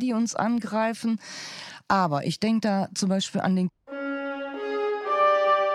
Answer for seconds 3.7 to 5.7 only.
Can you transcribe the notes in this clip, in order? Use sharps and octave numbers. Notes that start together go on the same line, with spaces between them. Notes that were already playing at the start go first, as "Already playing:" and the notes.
C#4
G#4
G4 D5